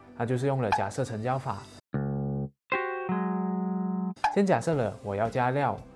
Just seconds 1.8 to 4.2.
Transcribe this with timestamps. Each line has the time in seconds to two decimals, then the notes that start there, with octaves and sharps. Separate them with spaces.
1.94 C#2
2.72 F#4 G4 C5
3.09 F#3 G#3